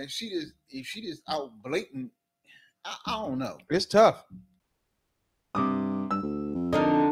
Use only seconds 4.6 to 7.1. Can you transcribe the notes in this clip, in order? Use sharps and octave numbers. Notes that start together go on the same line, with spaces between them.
G2 C3 D6 D#6
G2 E6
D2
F2
D3 D4 D#4 A#4 D#5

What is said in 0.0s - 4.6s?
If she just if she just out blatant, I, I don't know. It's tough.